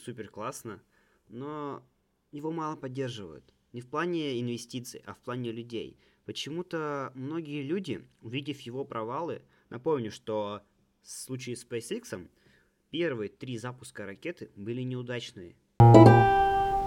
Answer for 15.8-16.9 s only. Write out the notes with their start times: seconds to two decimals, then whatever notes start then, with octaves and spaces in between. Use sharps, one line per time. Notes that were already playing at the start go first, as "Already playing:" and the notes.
Already playing: A#2
15.94 E4
16.06 G4